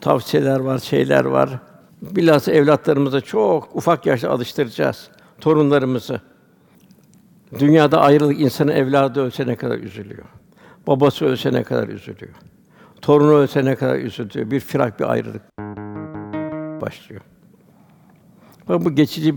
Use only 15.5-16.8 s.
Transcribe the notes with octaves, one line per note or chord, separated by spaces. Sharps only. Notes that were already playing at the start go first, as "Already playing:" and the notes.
G#2
G#2
D#3
G#2
D#3 D#4
D#3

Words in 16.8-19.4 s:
başlıyor. Ve bu geçici